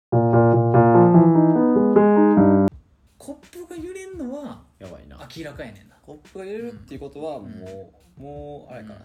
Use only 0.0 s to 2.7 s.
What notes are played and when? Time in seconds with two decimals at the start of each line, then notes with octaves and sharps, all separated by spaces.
0.12 A#2
0.33 A#2
0.53 A#2
0.74 A#2
0.94 F3
1.14 E3
1.35 D#4
1.55 B3
1.76 G#3
1.96 G#3
2.16 D#4
2.37 G2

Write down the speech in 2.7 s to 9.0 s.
コップが揺れんのはやばいな。明らかやねんな。コップが入れるっていうことはん。もう、もうあれかな、うん。